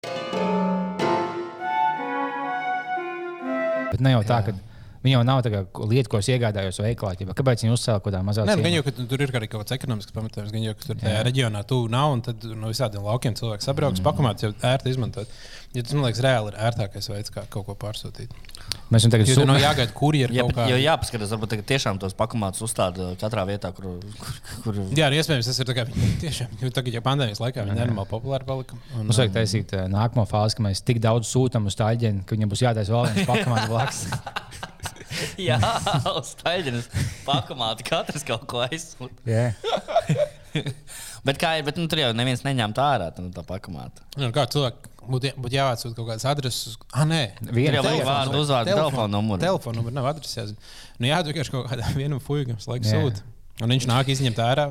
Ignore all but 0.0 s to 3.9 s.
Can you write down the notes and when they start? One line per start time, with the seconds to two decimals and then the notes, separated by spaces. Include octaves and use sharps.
0.03 E3 F3
0.16 D5
0.33 E2 C3 F3 F#3 G#3 A4
0.99 A2 C3 A3 B3 F4 A4 A#5
1.61 F#5 A5
1.97 C#4 B4
2.45 F#5
2.96 F4
3.42 C4 E5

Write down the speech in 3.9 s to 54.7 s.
Bet ne jau tā, ka viņi jau nav tā kā lieta, ko es iegādājos veikalā. ķipa, Kāpēc viņi uzcēla kaut kādā mazā Nē, ciemā? gan jau, ka tu- tur ir arī kaut kāds ekonomisks pamatojums, gan jau, ka tur tajā reģionā tu nav, un tad no visādiem laukiem cilvēks sabrauks, mm. pakomāts jau ērti izmantot. Ja tas, man liekas, reāli ir ērtākais veids, kā kaut ko pārsūtīt. Mēs viņam tagad tur nav sūtām. jāgaida, kur ir Jā, kaut bet, jo kā. jāpaskatās, varbūt tagad tiešām tos pakomātus uzstāda katrā vietā, kur. kur, kur Jā, arī iespējams, tas ir tā kā tiešām, jo tagad jau pandēmijas laikā viņi nenormāli populāri palika. Un, Mums vajag taisīt uh, nākamo fāzi, ka mēs tik daudz sūtām uz tāļģeni, ka viņam būs jātaisa vēl viens pakamāts blakus. Jā, uz Staļģenes pakomātu katrs kaut ko aizsūta. Jā. Bet, kā, ir, bet nu, tur jau neviens neņem tā ārā nu, tā pakomāta. Nu, kā cilvēki būtu būt jāatsūta kaut kādas adreses. Ah, nē, Tur jau vārdu, uzvārdu, telefonu numuru. Telefonu numuru nav adreses jāzina. Nu, jā, tu vienkārši kaut kādam vienam fuigam laikam Jā. sūta. Un viņš nāk izņemt ārā.